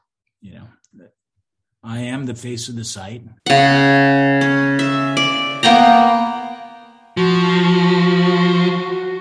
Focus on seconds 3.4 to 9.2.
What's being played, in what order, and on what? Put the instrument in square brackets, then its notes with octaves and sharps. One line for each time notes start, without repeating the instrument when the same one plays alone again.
[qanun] C#3 F#5
C#4
E5
D5
A#3 B3 G5 A#5
[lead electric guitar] F3 [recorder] F#4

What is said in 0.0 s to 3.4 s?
you know, I am the face of the site,